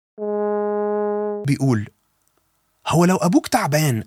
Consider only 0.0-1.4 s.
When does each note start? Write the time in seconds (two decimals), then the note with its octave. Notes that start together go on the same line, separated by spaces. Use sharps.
0.19 G#3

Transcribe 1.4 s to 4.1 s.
بيقول هو لو أبوك تعبان